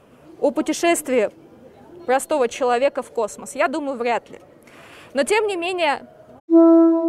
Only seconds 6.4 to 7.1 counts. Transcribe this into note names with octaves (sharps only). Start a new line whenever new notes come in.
E4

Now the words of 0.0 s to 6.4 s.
о путешествии простого человека в космос? Я думаю, вряд ли. Но тем не менее,